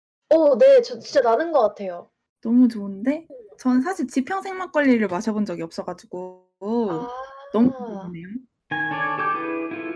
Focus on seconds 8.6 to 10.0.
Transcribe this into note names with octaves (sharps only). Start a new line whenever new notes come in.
D#3 G#5
D4 A4 C#5 D5 G#5
G4 A4 D6 G6
E4 G#4 B4
E4 F4 A4